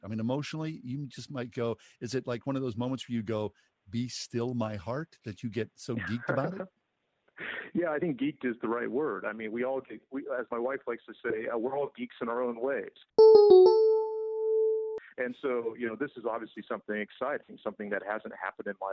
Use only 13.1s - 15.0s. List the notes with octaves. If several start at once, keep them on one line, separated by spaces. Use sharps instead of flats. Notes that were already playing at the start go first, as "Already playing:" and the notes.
A4
G#4
F#4
A4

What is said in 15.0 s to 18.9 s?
And so, you know, this is obviously something exciting, something that hasn't happened in my